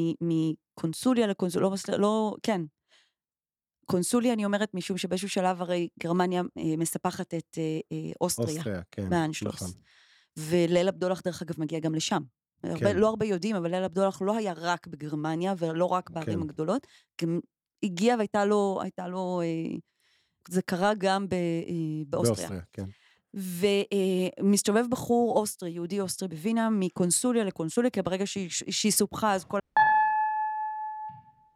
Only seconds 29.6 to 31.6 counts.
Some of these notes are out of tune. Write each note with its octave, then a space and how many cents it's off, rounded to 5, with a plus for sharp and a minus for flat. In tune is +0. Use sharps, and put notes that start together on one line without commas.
A5 -35